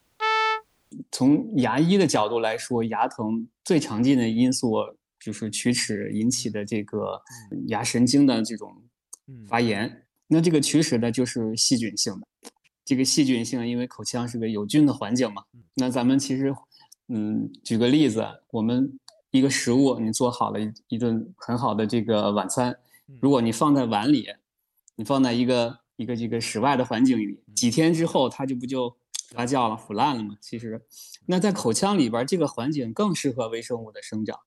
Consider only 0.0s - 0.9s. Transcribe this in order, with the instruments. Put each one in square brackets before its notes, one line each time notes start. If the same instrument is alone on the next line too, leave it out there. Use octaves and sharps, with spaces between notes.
[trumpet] A4